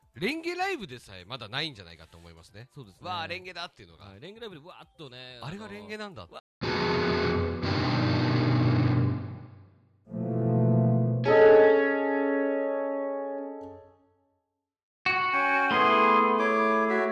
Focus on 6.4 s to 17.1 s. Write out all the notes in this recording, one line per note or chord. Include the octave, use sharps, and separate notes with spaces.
F2 B3 F#4 G#4 A#5
G2 B2 D#3 D4 G4
B2 D3 E3 F3 A3 A#3
C#4 G#4 A4 D#5
F#4
C#4 G5 G#5
A3 B3 E4 G#4 C6
E4 C#5 D6
F#4 C#5 E5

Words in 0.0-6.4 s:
レンゲライブでさえまだないんじゃないかと思いますね。そうですね。わーレンゲだっていうのが。はい。レンゲライブでわーっとねあれがレンゲなんだっていう。